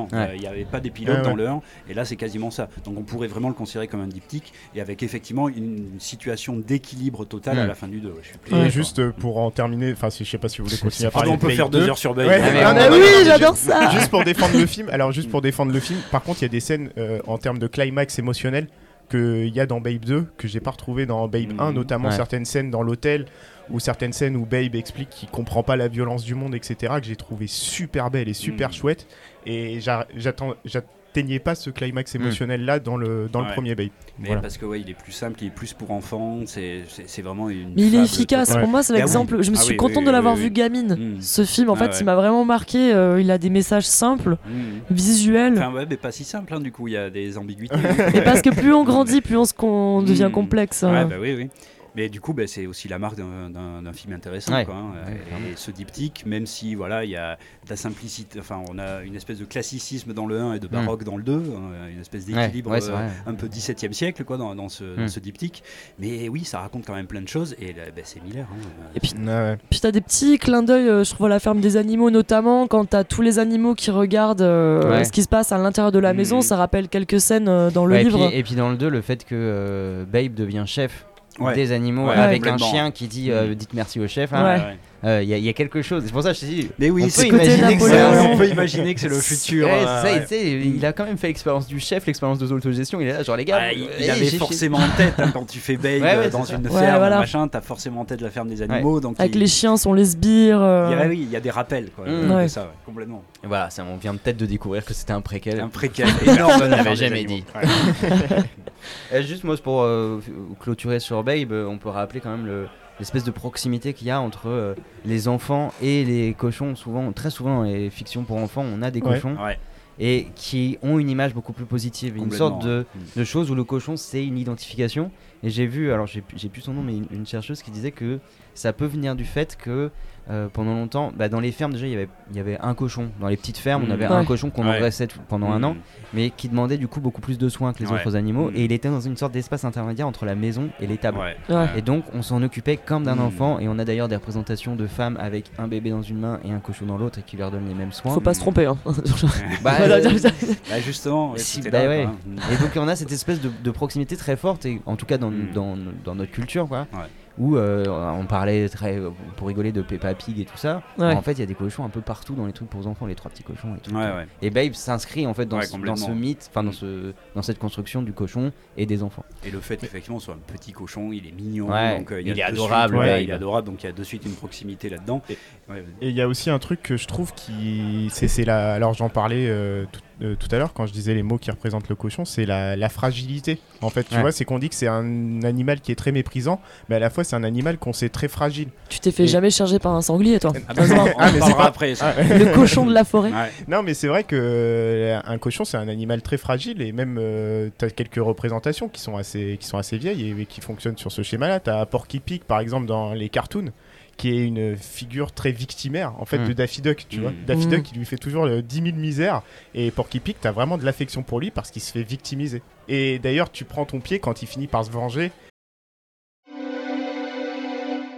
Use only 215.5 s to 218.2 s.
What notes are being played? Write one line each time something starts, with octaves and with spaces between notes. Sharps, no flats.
C4 D4 B4 C5 F#5